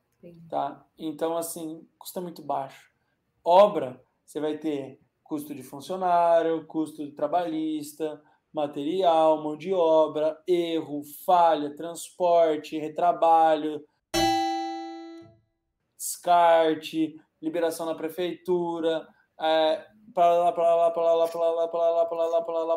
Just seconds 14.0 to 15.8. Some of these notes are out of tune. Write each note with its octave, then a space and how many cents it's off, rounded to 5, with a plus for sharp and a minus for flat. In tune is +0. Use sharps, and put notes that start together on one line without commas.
E4 +10 G5 +0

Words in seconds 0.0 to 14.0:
Sim. Tá? Então, assim, custa muito baixo. Obra, você vai ter custo de funcionário, custo de trabalhista, material, mão de obra, erro, falha, transporte, retrabalho